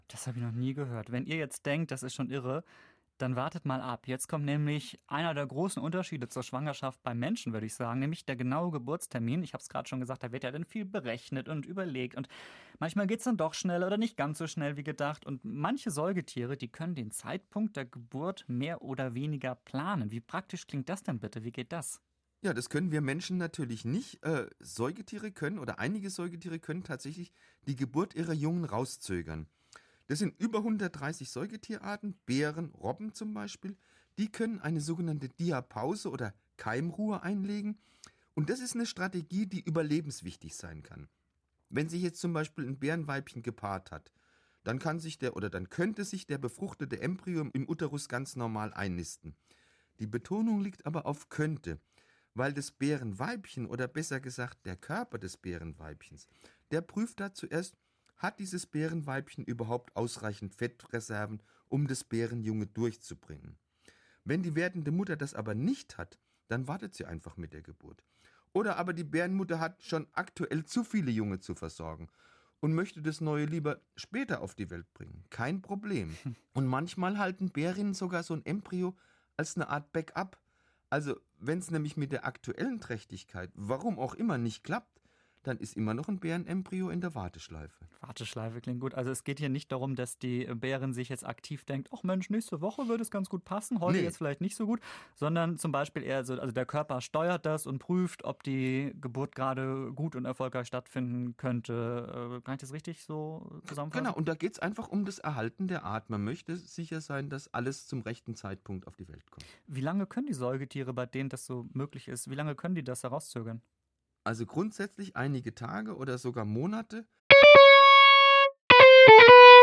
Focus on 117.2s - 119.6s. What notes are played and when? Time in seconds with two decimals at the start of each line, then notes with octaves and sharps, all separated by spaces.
117.32 C#5
117.43 D5
117.56 C#5
118.71 B4
118.80 C5
119.08 A4
119.18 A#4
119.28 B4